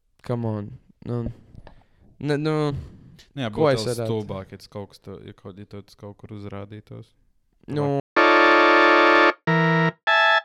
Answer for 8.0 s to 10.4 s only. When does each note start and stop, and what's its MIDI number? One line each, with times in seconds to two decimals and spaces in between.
8.17 9.30 63
8.17 9.30 65
8.17 9.30 69
8.17 9.30 73
8.17 9.30 74
9.47 9.89 52
9.47 9.89 70
10.07 10.38 76
10.07 10.38 80
10.07 10.38 81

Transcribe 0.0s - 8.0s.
come on. Nu, ne, nu, Nu, jā, ko es varētu- stulbāk, ja tas kaut, kas to, ja kaut, ja tas kaut kur uzrādītos. nu